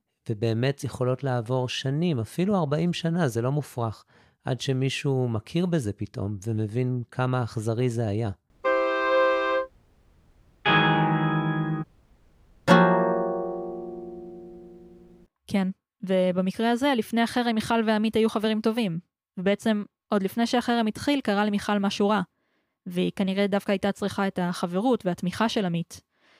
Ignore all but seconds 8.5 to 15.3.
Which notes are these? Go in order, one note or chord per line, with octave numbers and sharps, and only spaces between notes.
E4 G4 C5
D#3 E3 F#3 G#3 G#4
F3 F#3 A#3 E4 F#4 G4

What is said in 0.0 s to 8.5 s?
ובאמת יכולות לעבור שנים, אפילו 40 שנה, זה לא מופרך, עד שמישהו מכיר בזה פתאום ומבין כמה אכזרי זה היה.